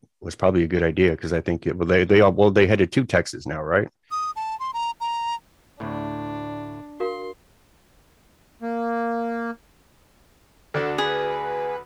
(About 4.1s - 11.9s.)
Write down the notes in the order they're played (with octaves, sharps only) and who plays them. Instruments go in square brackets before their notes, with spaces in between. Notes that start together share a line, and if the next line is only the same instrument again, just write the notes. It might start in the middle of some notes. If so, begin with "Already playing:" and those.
[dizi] D#6
A5
C6
A#5
A#5
[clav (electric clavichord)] D2 A2 [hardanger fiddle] D4
[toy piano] F#4 A#4 F5 [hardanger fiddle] C6
[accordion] A#3
[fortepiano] D2 D4 F#4 [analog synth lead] A4
[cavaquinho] G#4 [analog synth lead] B4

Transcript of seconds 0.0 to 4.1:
was probably a good idea because I think it, well they they all well they headed to Texas now, right?